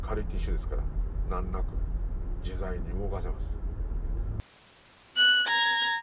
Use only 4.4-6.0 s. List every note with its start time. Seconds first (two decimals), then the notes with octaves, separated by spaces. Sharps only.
5.16 F#6
5.48 A#5 G#6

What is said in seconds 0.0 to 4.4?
軽いティッシュですから難なく。自在に動かせます。